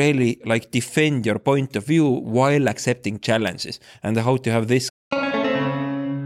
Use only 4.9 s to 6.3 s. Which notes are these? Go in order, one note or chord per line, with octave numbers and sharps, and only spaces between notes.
C#4
C#4
A3
C4
C#3